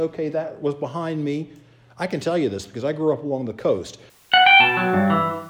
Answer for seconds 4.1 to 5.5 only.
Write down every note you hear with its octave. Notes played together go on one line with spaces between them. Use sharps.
F#5
G5
B2 A5
F#3
G2
E3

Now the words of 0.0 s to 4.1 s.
okay, that was behind me. I can tell you this because I grew up along the coast.